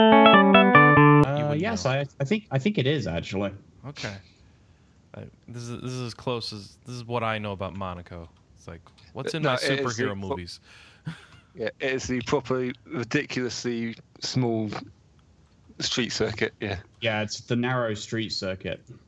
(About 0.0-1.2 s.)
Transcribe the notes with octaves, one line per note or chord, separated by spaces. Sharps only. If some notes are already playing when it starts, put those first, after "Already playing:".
Already playing: A3
C#4
E5
G3 D5
B3 E5
D3 D5
D3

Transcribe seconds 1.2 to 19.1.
Uh, wouldn't yes, know. I, I think I think it is actually. Okay. I, this is this is as close as this is what I know about Monaco. It's like what's in No, my it is the- superhero movies. yeah, it is the properly ridiculously small street circuit. Yeah, Yeah, it's the narrow street circuit.